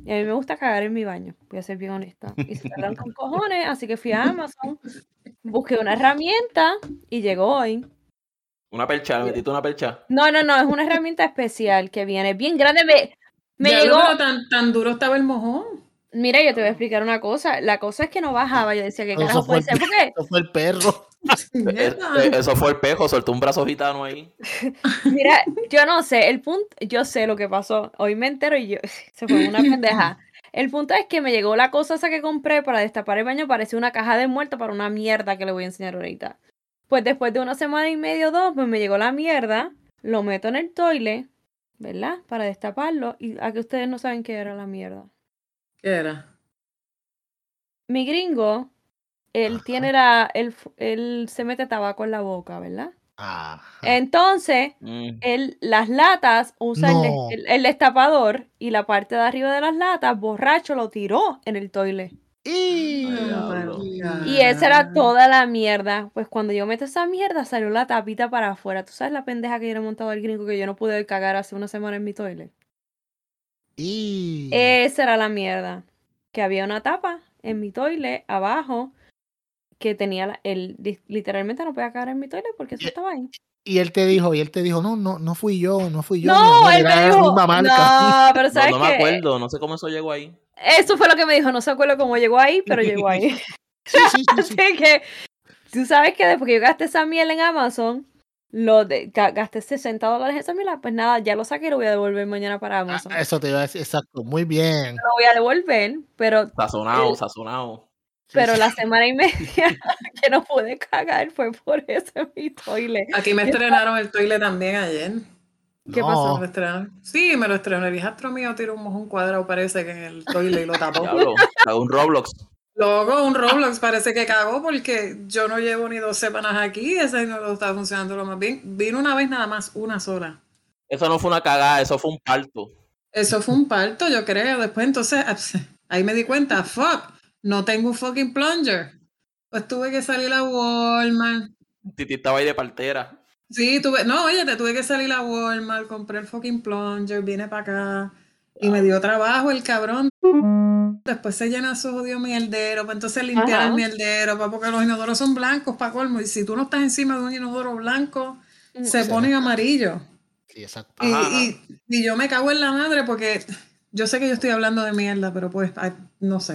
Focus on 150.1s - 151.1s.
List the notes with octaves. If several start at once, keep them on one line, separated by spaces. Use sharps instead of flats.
F#4
D4
G#3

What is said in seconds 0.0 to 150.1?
Y a mí me gusta cagar en mi baño, voy a ser bien honesta. Y se tardaron con cojones, así que fui a Amazon, busqué una herramienta y llegó hoy. Una percha, le metiste una percha. No, no, no, es una herramienta especial que viene bien grande. Me, llegó. tan, tan duro estaba el mojón. Mira, yo te voy a explicar una cosa. La cosa es que no bajaba. Yo decía, ¿qué Eso carajo fue puede ser? Porque, Eso fue el perro. Eh, eh, Eso fue el pejo, soltó un brazo gitano ahí. mira, yo no sé, el punto, yo sé lo que pasó. Hoy me entero y yo, se fue una pendeja. El punto es que me llegó la cosa esa que compré para destapar el baño, parecía una caja de muerto para una mierda que le voy a enseñar ahorita. Pues después de una semana y medio o dos, pues me llegó la mierda, lo meto en el toile, ¿verdad? Para destaparlo, y a que ustedes no saben qué era la mierda. ¿Qué era? Mi gringo, él Ajá. tiene la, él, él se mete tabaco en la boca, ¿verdad? Ajá. Entonces, Mm. él, las latas usa el No. el, el destapador y la parte de arriba de las latas, borracho, lo tiró en el toile. Y... Y esa era toda la mierda. Pues cuando yo meto esa mierda, salió la tapita para afuera. ¿Tú sabes la pendeja que yo le he montado al gringo que yo no pude cagar hace una semana en mi toile? Y... Esa era la mierda. Que había una tapa en mi toile abajo que tenía la- el li- literalmente no podía cagar en mi toile porque eso Y- estaba ahí. y él te dijo, y él te dijo, no, no, no fui yo, no fui yo. No, amor, él era me la dijo, misma marca". no, pero No, sabes no me qué? acuerdo, no sé cómo eso llegó ahí. Eso fue lo que me dijo, no se acuerda cómo llegó ahí, pero llegó ahí. Sí, sí, sí, sí. Así que, tú sabes que después que yo gasté esa miel en Amazon, lo de, ga- gasté 60 dólares en esa miel, pues nada, ya lo saqué y lo voy a devolver mañana para Ah, Amazon. eso te iba a decir, exacto, muy bien. Lo voy a devolver, pero, Sazonado, sazonado. Pero la semana y media que no pude cagar fue por eso en mi toile. Aquí me estrenaron el toile también ayer. ¿Qué No, pasó? Me estrenaron. Sí, me lo estrenó. El hijastro mío tiró un mojón cuadrado, parece que en el toile y lo tapó. Diablo, un Roblox. Luego un Roblox parece que cagó porque yo no llevo ni dos semanas aquí. Ese no lo está funcionando lo más bien. Vino una vez nada más, una sola. Eso no fue una cagada, eso fue un parto. Eso fue un parto, yo creo. Después entonces, ahí me di cuenta, fuck, no tengo un fucking plunger. Pues tuve que salir a Walmart. Titi estaba ahí de partera. Sí, tuve, no, oye, te tuve que salir a Walmart, compré el fucking plunger, vine para acá y me dio trabajo el cabrón.